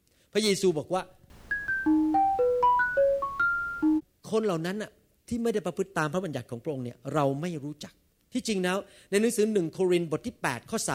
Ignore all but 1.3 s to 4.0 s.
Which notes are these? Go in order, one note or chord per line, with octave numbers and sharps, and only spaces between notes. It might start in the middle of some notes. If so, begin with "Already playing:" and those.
G#6
G6
D#4
G5
B4
B5
F#6
C#5
C#6
F6
D#4